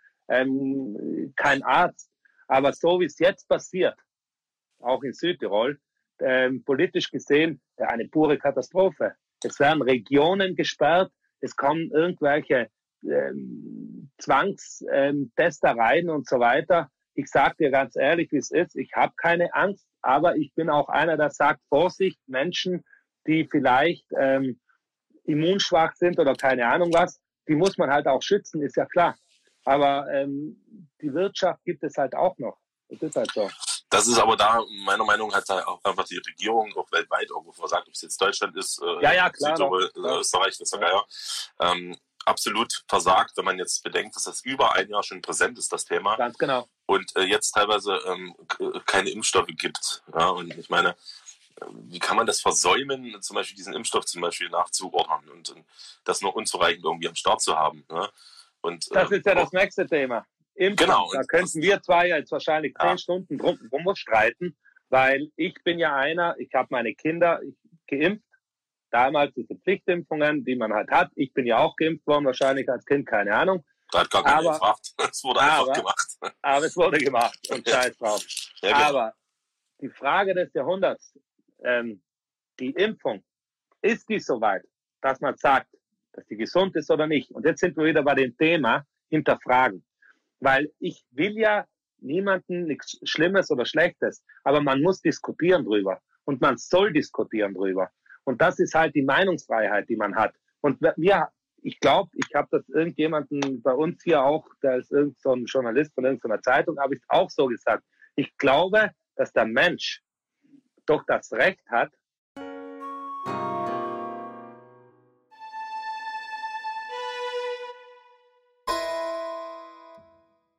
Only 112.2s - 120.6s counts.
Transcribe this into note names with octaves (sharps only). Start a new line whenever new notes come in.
C#4 A#4 F#5
C#6
G#2 C3 G3 A#3 D#4 F4 A#4
B2 A#3 C4 G4
A5
B4
E4 B4 D#5 G#5 C6